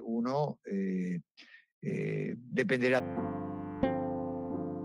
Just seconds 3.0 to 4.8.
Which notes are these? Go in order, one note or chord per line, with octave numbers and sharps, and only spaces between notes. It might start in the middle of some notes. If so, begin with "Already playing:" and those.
Already playing: G2 D3 F3 C4
G2 D3 F3
G2 D3 F3 C4
G2 D3 F3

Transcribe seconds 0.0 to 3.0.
uno dependerá